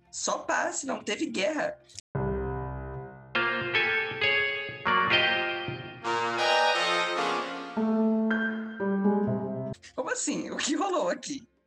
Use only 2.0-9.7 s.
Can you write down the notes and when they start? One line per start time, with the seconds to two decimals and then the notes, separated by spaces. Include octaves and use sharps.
2.15 C2
3.35 A#3 F4 C5
3.74 G4 A4 G#5
4.22 G#4 C#5
4.86 F#3 A#3 D5
5.10 F4 G4 C5 D#5 G5
6.03 A#2 A#3
6.37 B4 D5 D#5 G5 G#5 A#5
6.73 F3 A4 D#5
7.16 C#3 F3 A#3 B3 C#4 D4
7.77 A3
8.31 G6
8.80 G3
9.04 G#3
9.27 C3